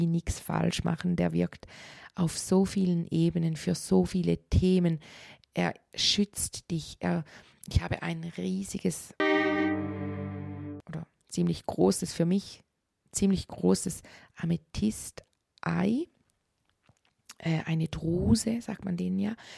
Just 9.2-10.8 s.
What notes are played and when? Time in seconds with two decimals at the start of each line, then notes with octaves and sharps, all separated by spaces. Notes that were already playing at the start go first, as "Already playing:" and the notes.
Already playing: D#4 G4
9.33 G2 D3